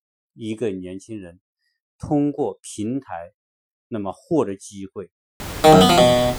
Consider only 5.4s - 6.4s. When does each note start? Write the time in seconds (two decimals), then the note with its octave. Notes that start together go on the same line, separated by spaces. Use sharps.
5.64 D#3
5.73 F#2
5.81 B3
5.89 F3
5.98 B2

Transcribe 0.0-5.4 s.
一个年轻人通过平台那么获得机会，